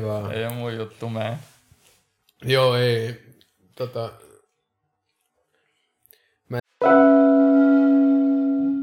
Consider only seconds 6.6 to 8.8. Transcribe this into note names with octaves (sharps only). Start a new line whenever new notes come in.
C#4 B4 E5 F#5